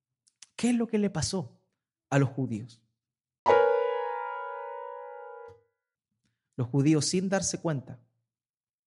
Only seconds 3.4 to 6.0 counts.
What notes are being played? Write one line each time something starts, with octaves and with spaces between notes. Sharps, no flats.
A#4 B4 C#5 G#5 A#5 B5